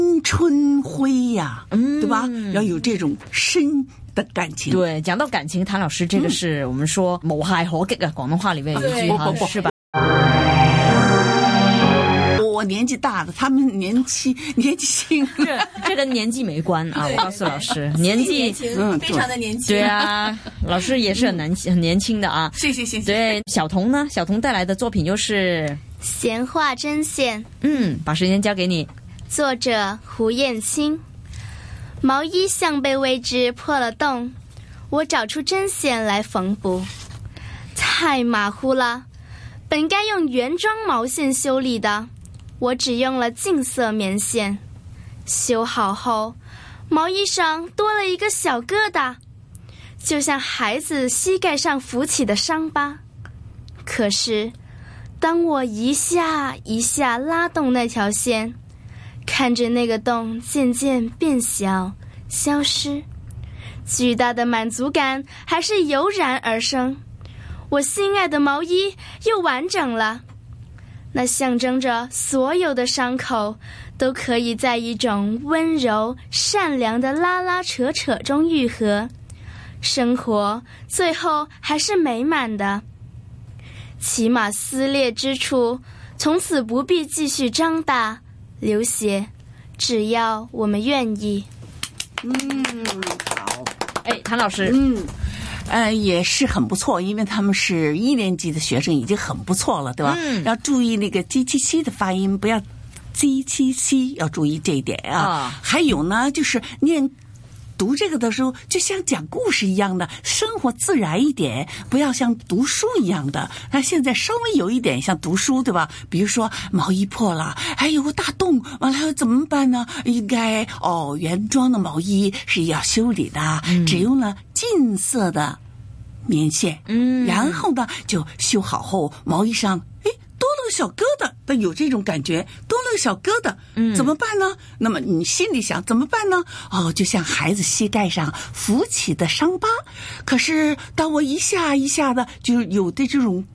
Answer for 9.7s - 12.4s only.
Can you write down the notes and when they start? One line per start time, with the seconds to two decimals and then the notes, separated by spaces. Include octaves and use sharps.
9.94 E2 C3 D#3 G5
10.87 B2 G3 A#3
11.80 F#2 C#3 F#3 G#5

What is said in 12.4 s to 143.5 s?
我我年纪大了，他们年轻 年纪轻。这这跟年纪没关啊， 我告诉老师，年纪非常的年轻。对啊，老师也是很年很年轻的啊。谢谢谢谢。对，小童呢？小童带来的作品又是，闲话针线，嗯，把时间交给你。作者胡燕青。毛衣像被位置破了洞，我找出针线来缝补，太马虎了。本该用原装毛线修理的，我只用了净色棉线。修好后，毛衣上多了一个小疙瘩，就像孩子膝盖上浮起的伤疤。可是，当我一下一下拉动那条线，看着那个洞渐渐变小、消失，巨大的满足感还是油然而生。我心爱的毛衣又完整了。那象征着所有的伤口都可以在一种温柔、善良的拉拉扯扯中愈合，生活最后还是美满的。起码撕裂之处从此不必继续张大流血，只要我们愿意。嗯，好，哎，谭老师，嗯。呃，也是很不错，因为他们是一年级的学生，已经很不错了，对吧？嗯要注意那个 “g 七七”的发音，不要 “g 七七”，要注意这一点啊。啊还有呢，就是念。读这个的时候，就像讲故事一样的，生活自然一点，不要像读书一样的。那现在稍微有一点像读书，对吧？比如说毛衣破了，还有个大洞，完了怎么办呢？应该哦，原装的毛衣是要修理的，只用了近色的棉线，嗯然后呢就修好后，毛衣上了个小疙瘩，但有这种感觉，多了个小疙瘩，嗯怎么办呢？那么你心里想怎么办呢？哦，就像孩子膝盖上浮起的伤疤，可是当我一下一下的，就有的这种。